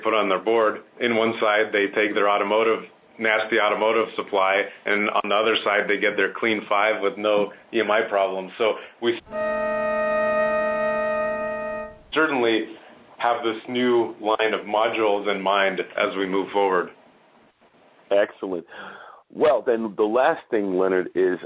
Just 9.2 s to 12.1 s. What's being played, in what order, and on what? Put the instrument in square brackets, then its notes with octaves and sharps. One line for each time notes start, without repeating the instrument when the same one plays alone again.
[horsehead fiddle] A3 D#5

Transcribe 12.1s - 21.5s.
certainly have this new line of modules in mind as we move forward. Excellent. Well, then the last thing, Leonard, is